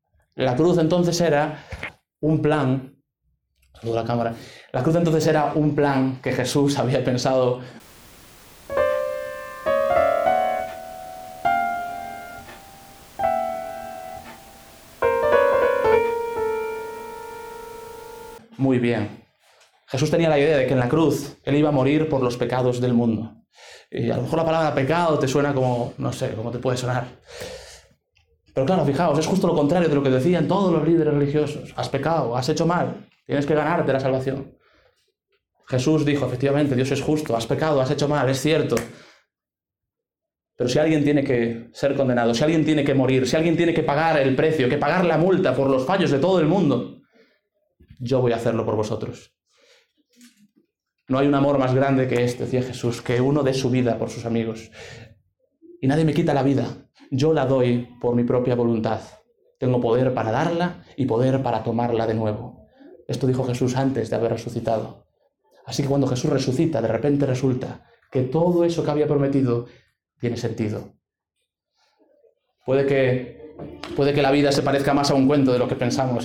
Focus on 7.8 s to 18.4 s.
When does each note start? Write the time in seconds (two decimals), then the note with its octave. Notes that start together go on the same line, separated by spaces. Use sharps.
8.70 C#5
8.77 C5 D5
9.66 C#5 D#5
9.90 F5
9.96 D5 E5
10.26 E5 F#5
11.45 F5 G5
13.19 G5
13.23 E5 F#5
15.02 A#4 C5
15.23 D5
15.32 B4 C#5
15.53 C5
15.62 B4 C#5
15.84 A4
15.92 A#4
16.36 A4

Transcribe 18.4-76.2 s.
muy bien. Jesús tenía la idea de que en la cruz Él iba a morir por los pecados del mundo. Y a lo mejor la palabra pecado te suena como, no sé, cómo te puede sonar. Pero claro, fijaos, es justo lo contrario de lo que decían todos los líderes religiosos. Has pecado, has hecho mal, tienes que ganarte la salvación. Jesús dijo, efectivamente, Dios es justo, has pecado, has hecho mal, es cierto. Pero si alguien tiene que ser condenado, si alguien tiene que morir, si alguien tiene que pagar el precio, que pagar la multa por los fallos de todo el mundo, yo voy a hacerlo por vosotros. No hay un amor más grande que este, decía Jesús, que uno dé su vida por sus amigos. Y nadie me quita la vida, yo la doy por mi propia voluntad. Tengo poder para darla y poder para tomarla de nuevo. Esto dijo Jesús antes de haber resucitado. Así que cuando Jesús resucita, de repente resulta que todo eso que había prometido tiene sentido. Puede que, puede que la vida se parezca más a un cuento de lo que pensamos.